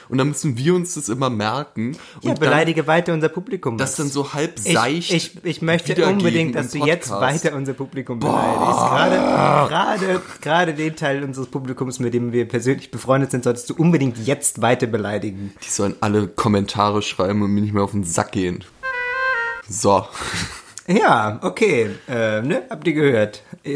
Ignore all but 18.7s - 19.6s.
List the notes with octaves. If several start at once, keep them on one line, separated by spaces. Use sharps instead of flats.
C5
B4
C5
A#4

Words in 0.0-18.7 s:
Und dann müssen wir uns das immer merken. Und Ja, dann beleidige weiter unser Publikum. das dann so halb ich, seicht. ich, ich möchte wiedergeben unbedingt, dass du jetzt Podcast. weiter unser Publikum beleidigst. Gerade den Teil unseres Publikums, mit dem wir persönlich befreundet sind, solltest du unbedingt jetzt weiter beleidigen. Die sollen alle Kommentare schreiben und mir nicht mehr auf den Sack gehen.